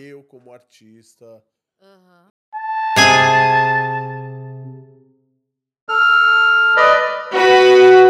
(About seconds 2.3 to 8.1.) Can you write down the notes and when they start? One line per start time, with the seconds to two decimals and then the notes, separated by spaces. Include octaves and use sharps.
2.55 A5
2.96 C3 G#4 G#5
5.89 A4 F6
6.77 B4 D5 D#5
7.32 F#4 B4 B5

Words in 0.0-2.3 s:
Eu, como artista, uhum.